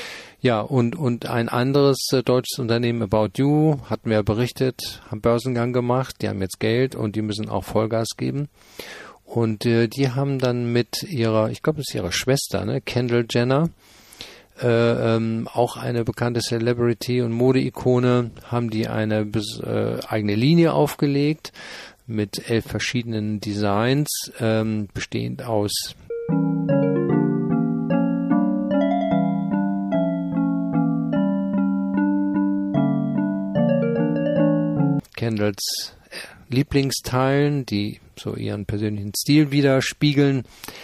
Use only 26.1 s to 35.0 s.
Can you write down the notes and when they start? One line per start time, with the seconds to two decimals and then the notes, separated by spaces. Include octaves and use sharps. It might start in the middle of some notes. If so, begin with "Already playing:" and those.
Already playing: A#4
26.29 E3 G3 C#4
26.69 D3 G3 C#4 C#5
26.83 A#4
26.96 F4
27.09 D3 F3 A#3 D4 G4
27.50 E3 A#3 C#4
27.90 F3 A#3 C#4 C#5
28.30 G3 A#3 D4
28.71 G3 C#4 D5
28.81 E5
28.91 F5
29.01 E5
29.11 E3 G3 C#4 F5
29.51 G3 D4
29.92 F3 C#4 E5
30.32 F3 A3 C#4
30.73 E3 A#3 C#4
31.13 G3 C#4 D5
31.53 G3 C#4
31.94 G3 D4
32.34 G3 D4
32.74 D3 G3 A#3 C#4 E5
33.15 G3 D4
33.55 D3 F3 A#3 D5
33.69 C#5
33.82 A#4
33.95 E3 A#3 D4 C#5
34.16 C#5
34.26 D5
34.36 E3 A3 D4 C#5
34.76 D3 F3 C#4